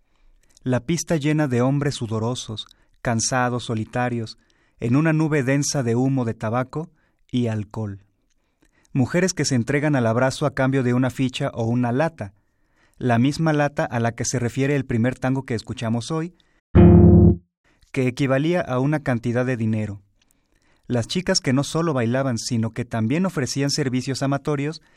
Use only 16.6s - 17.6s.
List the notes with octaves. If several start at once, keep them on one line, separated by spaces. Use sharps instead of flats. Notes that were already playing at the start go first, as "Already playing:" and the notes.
E2 G#2 F3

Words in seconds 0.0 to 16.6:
La pista llena de hombres sudorosos, cansados, solitarios, en una nube densa de humo de tabaco y alcohol. Mujeres que se entregan al abrazo a cambio de una ficha o una lata, la misma lata a la que se refiere el primer tango que escuchamos hoy,